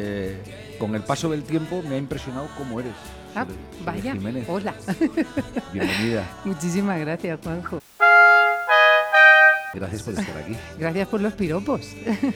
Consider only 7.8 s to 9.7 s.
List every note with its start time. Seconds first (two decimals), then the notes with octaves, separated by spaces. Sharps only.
8.00 G#4 F5
8.68 B4 D#5 G#5
9.14 D#5 G5